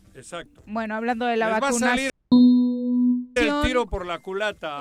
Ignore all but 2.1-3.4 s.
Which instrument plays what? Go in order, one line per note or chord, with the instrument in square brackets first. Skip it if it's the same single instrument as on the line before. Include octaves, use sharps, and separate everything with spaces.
[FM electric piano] B3